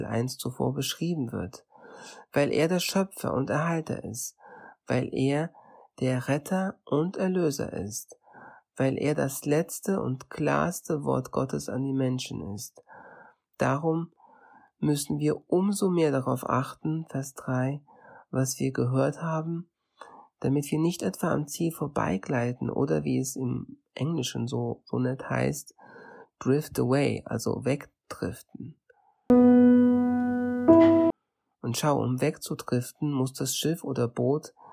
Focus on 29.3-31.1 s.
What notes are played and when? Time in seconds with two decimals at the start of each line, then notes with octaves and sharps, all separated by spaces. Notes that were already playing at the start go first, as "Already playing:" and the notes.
Already playing: B3
30.68 E4